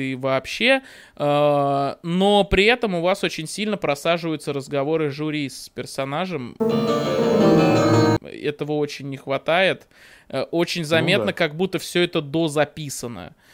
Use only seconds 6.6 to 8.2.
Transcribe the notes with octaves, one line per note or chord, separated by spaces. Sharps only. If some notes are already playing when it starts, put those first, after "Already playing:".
Already playing: A3 A#3
C#2
D3
F2
A#3
F2 A3
G#3
E3 G3
D#3
D3 F#3
A#2
D#4
A2
A#2 D#4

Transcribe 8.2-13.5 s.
Этого очень не хватает. Э, очень заметно, ну, да. как будто все это дозаписано.